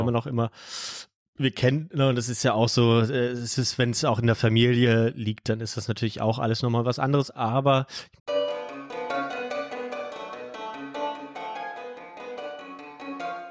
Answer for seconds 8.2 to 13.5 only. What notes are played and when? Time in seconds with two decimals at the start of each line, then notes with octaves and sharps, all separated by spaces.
8.28 C#3 B4 D5
8.48 F3 B3
8.69 C#3
8.90 F3 B3
9.10 C#3 C#5 F5
9.30 G#3 B3 F#5
9.50 C#3 D5 F#5
9.71 G#3 B3
9.92 B2 D5 F#5
10.12 F#3 A3
10.33 B2
10.54 F#3 A3
10.74 C#3
10.94 F3 A3 D4
11.15 C#3
11.35 F3 A3 F#5
11.55 F3 F5 G#5
11.76 G#3 B3
11.97 F3
12.17 G#3 B3
12.37 D3 D5 F#5
12.59 F#3 C#4
12.79 D3
13.00 F#3 C#4
13.20 F3 C#5 F5